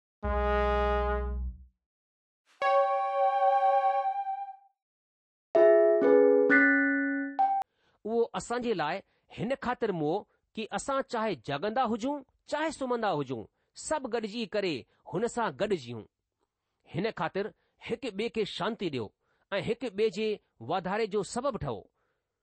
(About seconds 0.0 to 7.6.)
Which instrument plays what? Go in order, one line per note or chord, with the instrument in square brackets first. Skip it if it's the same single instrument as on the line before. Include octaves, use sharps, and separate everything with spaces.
[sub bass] B1 [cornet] G#3
[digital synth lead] C#5 [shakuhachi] G5
[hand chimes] F4 G#4 E5
C#4 G#4 B4
C#4 F#6 A6 B6 C7
G5